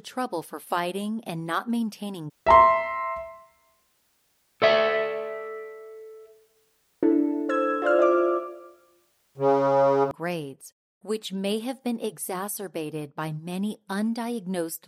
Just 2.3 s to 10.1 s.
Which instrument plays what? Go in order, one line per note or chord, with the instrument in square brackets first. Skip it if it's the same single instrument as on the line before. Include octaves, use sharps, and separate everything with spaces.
[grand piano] E5 A#5 C6
[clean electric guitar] A4 D5 E5
[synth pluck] D4 E4 A4
C5 E6 G#6
F4 C5 D5 F6
D5 E5 D6
[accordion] C#3